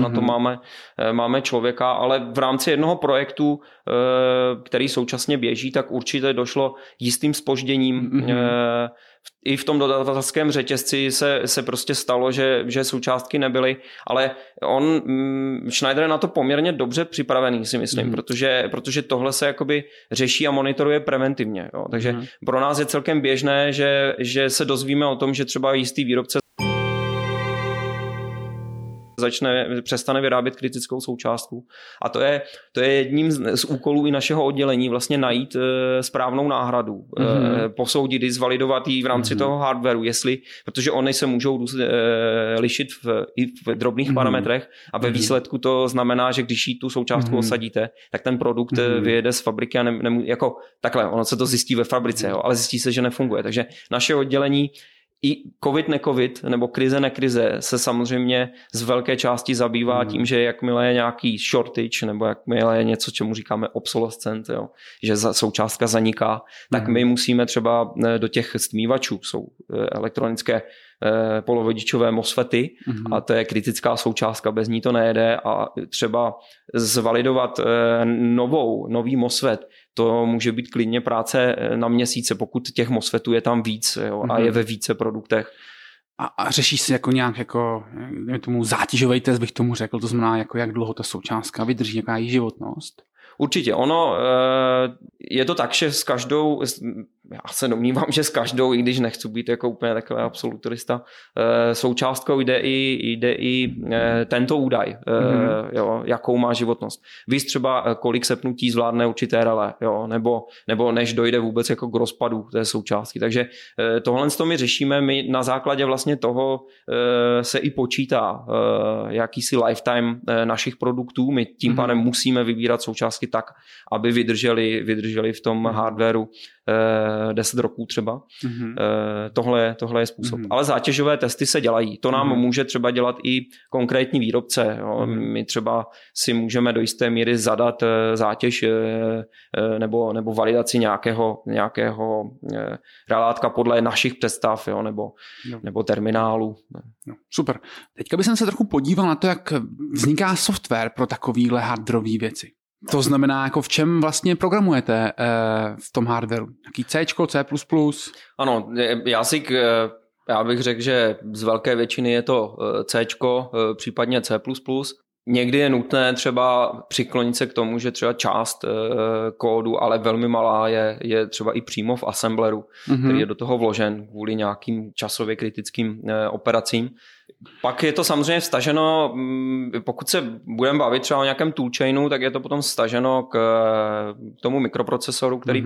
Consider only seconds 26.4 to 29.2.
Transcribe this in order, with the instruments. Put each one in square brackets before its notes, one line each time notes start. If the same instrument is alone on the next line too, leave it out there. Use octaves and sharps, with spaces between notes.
[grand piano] D#1 [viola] G4 C5 [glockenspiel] A5 D7 G7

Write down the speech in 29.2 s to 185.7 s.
začne, přestane vyrábět kritickou součástku. A to je, to je jedním z, z úkolů i našeho oddělení vlastně najít e, správnou náhradu, mm. e, posoudit ji, zvalidovat ji v rámci mm. toho hardwareu, jestli, protože oni se můžou Eh, lišit v, i v drobných mm. parametrech a ve mm. výsledku to znamená, že když jí tu součástku mm. osadíte, tak ten produkt mm. vyjede z fabriky a ne, ne, jako takhle, ono se to zjistí ve fabrice, jo, ale zjistí se, že nefunguje. Takže naše oddělení i covid necovid nebo krize nekrize se samozřejmě z velké části zabývá mm. tím, že jakmile je nějaký shortage nebo jakmile je něco, čemu říkáme obsolescent, jo, že za, součástka zaniká, tak mm. my musíme třeba do těch stmívačů, jsou elektronické Eh, polovodičové MOSFETy mm-hmm. a to je kritická součástka, bez ní to nejede a třeba zvalidovat eh, novou, nový MOSFET, to může být klidně práce eh, na měsíce, pokud těch MOSFETů je tam víc jo, mm-hmm. a je mhm. ve více produktech. A, a řešíš si jako nějak jako, tomu zátěžový test bych tomu řekl, to znamená jako jak dlouho ta součástka vydrží, jaká je životnost? Určitě, ono je to tak, že s každou, já se domnívám, že s každou, i když nechci být jako úplně takový absolutorista, eh, součástkou jde i, jde i eh, tento údaj, mm-hmm. jo, jakou má životnost. Víš třeba, kolik sepnutí zvládne určité rele, jo, nebo, nebo než dojde vůbec jako k rozpadu té součástky. Takže tohle to my řešíme, my na základě vlastně toho se i počítá jakýsi lifetime našich produktů, my tím mm-hmm. pádem musíme vybírat součástky tak, aby vydrželi, vydrželi v tom mm-hmm. hardwareu 10 roků třeba. Mm-hmm. Tohle, tohle je způsob. Mm-hmm. Ale zátěžové testy se dělají. To nám mm-hmm. může třeba dělat i konkrétní výrobce. Jo. Mm-hmm. My třeba si můžeme do jisté míry zadat eh, zátěž eh, nebo, nebo validaci nějakého, nějakého relátka podle našich představ jo, nebo, jo. nebo terminálu. Jo. Super. Teďka bych se trochu podíval na to, jak vzniká software pro takovéhle hardwareové věci. To znamená, jako v čem vlastně programujete eh, v tom hardwareu? Jaký C, C++? Ano, já si k, eh, já bych řekl, že z velké většiny je to eh, C, případně C++. Někdy je nutné třeba přiklonit se k tomu, že třeba část kódu, ale velmi malá, je, je třeba i přímo v assembleru, mm-hmm. který je do toho vložen kvůli nějakým časově kritickým operacím. Pak je to samozřejmě vstaženo, mm, pokud se budeme bavit třeba o nějakém toolchainu, tak je to potom staženo k tomu mikroprocesoru, který mm-hmm.